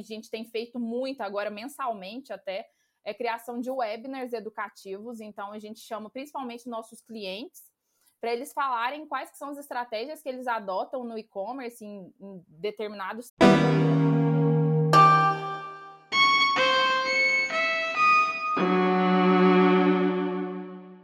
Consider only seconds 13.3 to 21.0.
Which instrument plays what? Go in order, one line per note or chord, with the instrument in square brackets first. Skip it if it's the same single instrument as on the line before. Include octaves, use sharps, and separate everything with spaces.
[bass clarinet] D#3 [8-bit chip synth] G3 B3 E4 [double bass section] A#3 C#4
[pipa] G4
[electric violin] C#6
C5
C#7
E5
D#6
[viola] F#3 D4